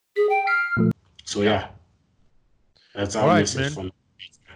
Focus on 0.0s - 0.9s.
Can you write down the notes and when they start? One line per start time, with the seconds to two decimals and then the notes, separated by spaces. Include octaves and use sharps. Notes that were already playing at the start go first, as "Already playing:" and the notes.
0.16 G#4 B6
0.29 G5
0.47 F6 B6 C7 D7
0.77 A#2 F3 A3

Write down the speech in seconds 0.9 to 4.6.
So yeah, that's our all right, message man.